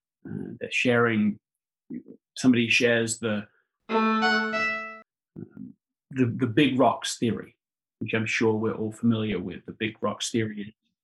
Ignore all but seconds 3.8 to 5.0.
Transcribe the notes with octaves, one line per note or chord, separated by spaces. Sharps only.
A3
F#5
E5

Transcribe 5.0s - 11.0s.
um, the, the big rocks theory, which I'm sure we're all familiar with. The big rocks theory.